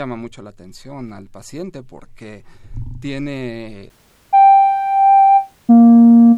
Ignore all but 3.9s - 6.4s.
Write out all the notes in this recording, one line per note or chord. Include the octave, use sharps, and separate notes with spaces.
G5
A#3